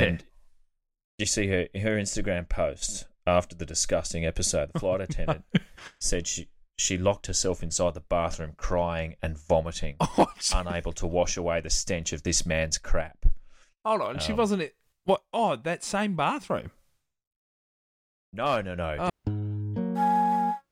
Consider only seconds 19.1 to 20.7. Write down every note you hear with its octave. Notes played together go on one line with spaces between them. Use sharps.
G#2
F#3 A#3
G#5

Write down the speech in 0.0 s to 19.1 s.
And you see her her Instagram post after the disgusting episode. The flight attendant said she she locked herself inside the bathroom, crying and vomiting, oh, unable to wash away the stench of this man's crap. hold on. she Um, wasn't it. What? Oh, that same bathroom. No, no, no, Oh.